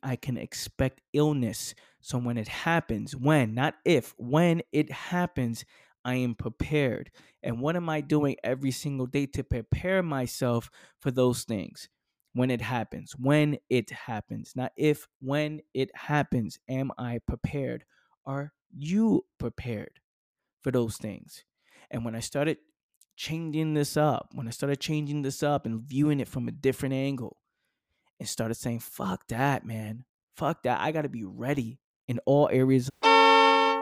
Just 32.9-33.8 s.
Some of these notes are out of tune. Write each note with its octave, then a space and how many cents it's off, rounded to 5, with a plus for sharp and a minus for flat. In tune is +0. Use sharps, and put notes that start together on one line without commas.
C#4 -20 A4 +45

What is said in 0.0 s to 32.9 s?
I can expect illness. So when it happens, when, not if, when it happens, I am prepared. And what am I doing every single day to prepare myself for those things? When it happens, when it happens, not if, when it happens, am I prepared? Are you prepared for those things? And when I started changing this up, when I started changing this up and viewing it from a different angle, and started saying, fuck that, man. Fuck that. I got to be ready in all areas